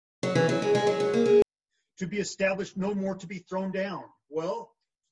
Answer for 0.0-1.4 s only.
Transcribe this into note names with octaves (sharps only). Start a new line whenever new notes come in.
F#3
E3
F#3
G#3
G#3
F#3
F#3
A#3
G#3